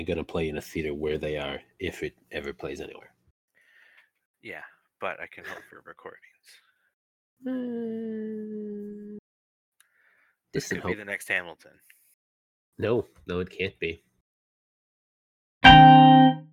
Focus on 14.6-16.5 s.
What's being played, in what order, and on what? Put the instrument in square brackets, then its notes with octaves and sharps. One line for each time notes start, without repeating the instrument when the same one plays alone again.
[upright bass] D#3 D4 [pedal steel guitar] C4 G5 A#5